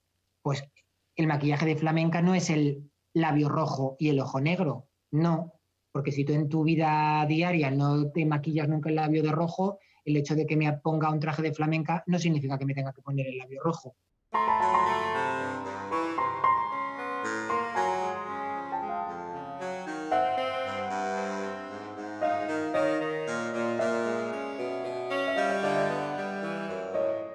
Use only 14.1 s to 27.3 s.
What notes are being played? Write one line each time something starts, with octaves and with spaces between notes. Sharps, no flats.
A3 A#5 C6
A5 B5
F#3 A5 B5
A#5 C6
A3
C3
G2
G2
E3 B5 C#6
C3 A#5 C6
G#3 A#5 C6
C#4
B3
A2
A#3 A#5 C6
F#3 G#5 A#5
G#3
C#4
F3
G5 A5
G#3
F5 G5
F2
C#3
F#3
D#3
C4 E5 F#5
C4
G2
G2
C4
C4
G#2
G#2
D#4 D#5 F5
D#3
D#3 C#5 D#5
D#3
A#2
A#2
A#2 D5 E5
G#3
C#4
B2
B2
C#4
E5
G3 D#5 F5
D5 E5
D3 D#5 F5
D5 E5
B3
G3
E3
F#2
A2 C#5 D#5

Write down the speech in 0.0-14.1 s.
pues el maquillaje de flamenca no es el labio rojo y el ojo negro, no, porque si tú en tu vida diaria no te maquillas nunca el labio de rojo, el hecho de que me ponga un traje de flamenca no significa que me tenga que poner el labio rojo,